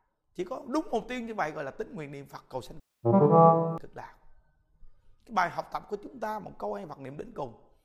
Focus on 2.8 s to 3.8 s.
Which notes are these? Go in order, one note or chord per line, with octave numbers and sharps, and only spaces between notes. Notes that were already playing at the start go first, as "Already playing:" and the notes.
A#2
G3
D3
E3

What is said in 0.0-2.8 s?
Chỉ có đúng mục tiêu như vậy gọi là tính nguyện niệm phật cầu sanh